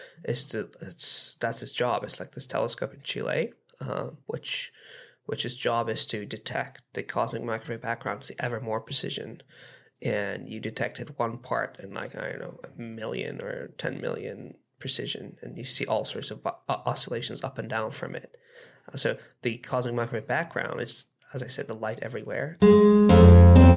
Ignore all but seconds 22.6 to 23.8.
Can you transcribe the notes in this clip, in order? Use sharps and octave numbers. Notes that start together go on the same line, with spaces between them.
G#3
F2
C4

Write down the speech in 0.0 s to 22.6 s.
it's to, it's that's his job. It's like this telescope in Chile, uh, which which his job is to detect the cosmic microwave background to ever more precision. And you detected one part in like I don't know a million or ten million precision, and you see all sorts of oscillations up and down from it. Uh, so the cosmic microwave background is, as I said, the light everywhere.